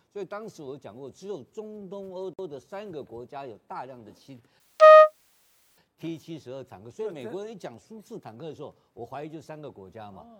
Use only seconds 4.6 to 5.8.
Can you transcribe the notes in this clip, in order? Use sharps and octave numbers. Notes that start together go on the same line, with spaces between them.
D#5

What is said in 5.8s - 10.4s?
T 七十二坦克。所以美国人一讲苏式坦克的时候，我怀疑就三个国家嘛，